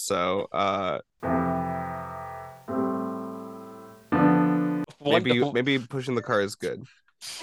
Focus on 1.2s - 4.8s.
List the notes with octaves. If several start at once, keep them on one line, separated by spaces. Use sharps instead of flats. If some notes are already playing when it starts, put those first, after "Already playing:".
F2 C3 E3
A2 G3 C4
D3 F3 B3 D4